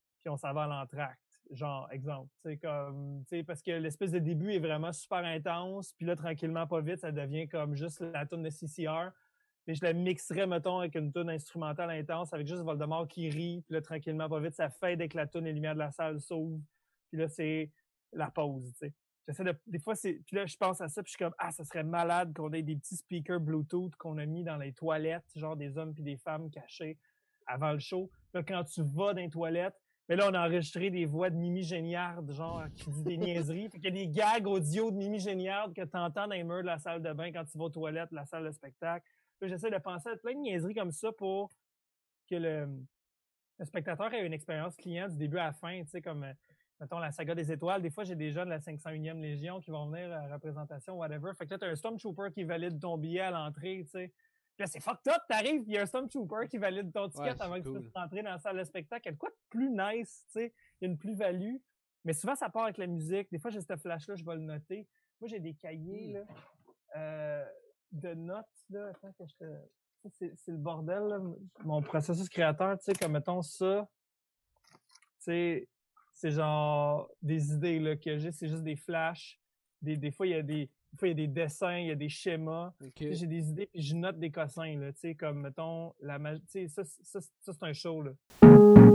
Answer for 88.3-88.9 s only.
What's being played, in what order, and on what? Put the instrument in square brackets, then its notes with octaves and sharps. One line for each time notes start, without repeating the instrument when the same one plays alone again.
[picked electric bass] C#3 E3 A#3 [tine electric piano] G#3 G#4
[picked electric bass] A#2 F#3 A#3 C#4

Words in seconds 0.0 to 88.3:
puis on s'en va à l'entracte. Genre, exemple. Comme, tu sais, parce que l'espèce de début est vraiment super intense, puis là, tranquillement, pas vite, ça devient comme juste la tune de CCR. Puis je la mixerais, mettons, avec une tune instrumentale intense, avec juste Voldemort qui rit, puis là, tranquillement, pas vite, ça fait dès que la tune et les lumières de la salle s'ouvrent. Puis là, c'est la pause, tu sais. J'essaie de, des fois, c'est, puis là, je pense à ça, puis je suis comme, ah, ça serait malade qu'on ait des petits speakers Bluetooth qu'on a mis dans les toilettes, genre des hommes puis des femmes cachés avant le show. Là, quand tu vas dans les toilettes, mais là, on a enregistré des voix de Mimi Géniard, genre, qui dit des niaiseries. Fait qu'il y a des gags audio de Mimi Géniard que tu entends dans les murs de la salle de bain quand tu vas aux toilettes, la salle de spectacle. j'essaie de penser à plein de niaiseries comme ça pour que le, spectateur ait une expérience client du début à la fin, tu sais, comme, mettons, la saga des étoiles. Des fois, j'ai des gens de la 501e Légion qui vont venir à la représentation, whatever. Fait que là, t'as un Stormtrooper qui valide ton billet à l'entrée, tu sais là, c'est fucked up, t'arrives, il y a un Stormtrooper qui valide ton ticket avant que tu puisses rentrer dans la salle de spectacle. Il y a quoi de plus nice, tu sais? Il y a une plus-value. Mais souvent, ça part avec la musique. Des fois, j'ai ce flash-là, je vais le noter. Moi, j'ai des cahiers, hmm. là, euh, de notes, là. Attends que je te... C'est le bordel, là. Mon processus créateur, tu sais, comme mettons ça. Tu sais, c'est genre des idées, là, que j'ai, c'est juste des flashs. Des, des fois, il y a des, des fois, il y a des dessins, il y a des schémas. J'ai des idées, puis je note des cossins, là, tu sais, comme, mettons, la sais, ça, ça, ça c'est un show, là.